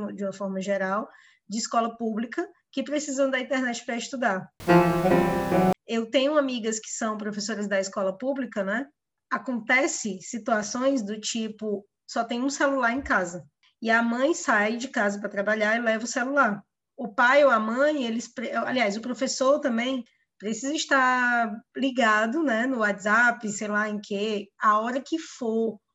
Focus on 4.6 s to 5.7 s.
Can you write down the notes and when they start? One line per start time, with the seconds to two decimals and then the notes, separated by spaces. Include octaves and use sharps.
4.68 E3 F3
5.04 F#3
5.10 F3 G3 C4
5.51 E3 F#3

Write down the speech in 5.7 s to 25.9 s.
Eu tenho amigas que são professoras da escola pública, né? Acontece situações do tipo só tem um celular em casa. E a mãe sai de casa para trabalhar e leva o celular. O pai ou a mãe, eles, aliás, o professor também precisa estar ligado, né, no WhatsApp, sei lá em que, a hora que for,